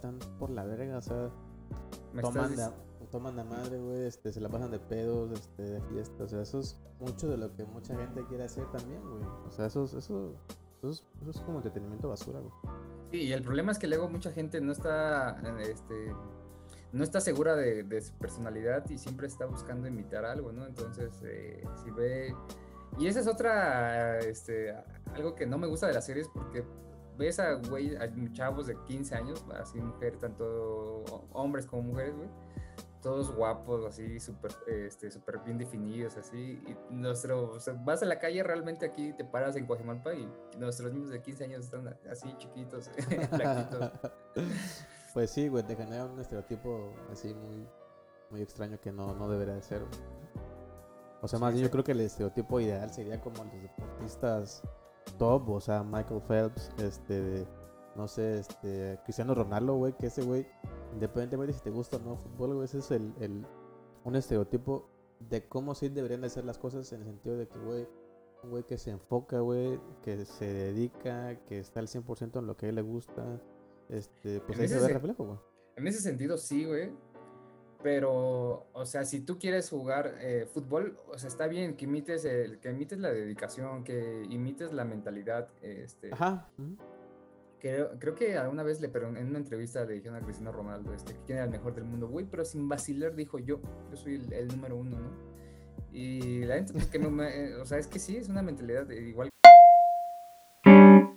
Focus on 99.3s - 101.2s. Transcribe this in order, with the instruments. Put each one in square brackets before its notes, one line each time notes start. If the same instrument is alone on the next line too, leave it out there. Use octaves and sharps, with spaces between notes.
[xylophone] F5
[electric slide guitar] G3 C#4 D4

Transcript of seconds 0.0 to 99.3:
están por la verga, o sea, toman, de, toman de madre, güey, este, se la pasan de pedos, este, de fiesta, o sea, eso es mucho de lo que mucha gente quiere hacer también, güey, o sea, eso, eso, eso, eso, es, como entretenimiento basura, güey. Sí, y el problema es que luego mucha gente no está, este, no está segura de, de su personalidad y siempre está buscando imitar algo, ¿no? Entonces, eh, si ve y esa es otra, este, algo que no me gusta de las series porque ves a, güey, a chavos de 15 años, así mujeres, tanto hombres como mujeres, güey, todos guapos, así, súper este, super bien definidos, así. Y nuestro, vas a la calle realmente aquí, te paras en Coajimalpa y nuestros niños de 15 años están así chiquitos, Pues sí, güey, te genera un estereotipo así muy, muy extraño que no, no debería de ser, o sea, más bien yo creo que el estereotipo ideal sería como los deportistas top, o sea, Michael Phelps, este, no sé, este, Cristiano Ronaldo, güey, que ese güey, independientemente de si te gusta o no fútbol, güey, ese es el, el, un estereotipo de cómo sí deberían de ser las cosas en el sentido de que, güey, un güey que se enfoca, güey, que se dedica, que está al 100% en lo que a él le gusta, este, pues ahí se ve reflejo, güey. En ese sentido, sí, güey, pero, o sea, si tú quieres jugar eh, fútbol, o sea, está bien que imites, el, que imites la dedicación, que imites la mentalidad. Este, Ajá. Creo, creo que alguna vez le pero en una entrevista le dijeron a Cristiano Ronaldo este, quién era el mejor del mundo, güey, pero sin vacilar dijo yo, yo soy el, número uno, ¿no? Y la gente, pues, que me, o sea, es que sí, es una mentalidad igual